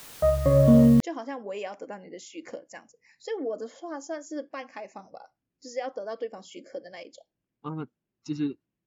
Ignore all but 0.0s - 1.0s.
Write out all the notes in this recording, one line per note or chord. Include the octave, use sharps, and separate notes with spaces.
C#2 D#5
C#3 C#5
A#3 C#5